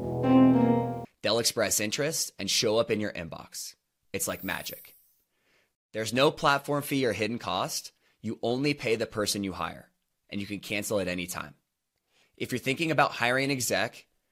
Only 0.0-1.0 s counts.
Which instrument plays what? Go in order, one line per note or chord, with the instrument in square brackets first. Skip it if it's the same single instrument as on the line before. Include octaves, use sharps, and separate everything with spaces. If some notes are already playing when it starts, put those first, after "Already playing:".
Already playing: [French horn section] E2 B2 G#3 B3
[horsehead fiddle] C4
A#3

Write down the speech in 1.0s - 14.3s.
They'll express interest and show up in your inbox. It's like magic. There's no platform fee or hidden cost. You only pay the person you hire, and you can cancel at any time. If you're thinking about hiring an exec